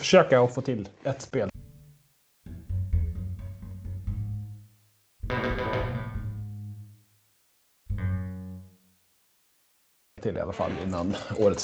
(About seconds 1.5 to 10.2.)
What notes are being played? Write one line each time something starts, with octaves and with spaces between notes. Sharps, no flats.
D3
E2
F#2
E2
F#2
F#2
F#2
F#2
G#2
A2
B2
A2
B2
A2
B2
A2
B2
A2
B2
A2
G#2
G#2
F#2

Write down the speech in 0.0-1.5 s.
försöka att få till ett spel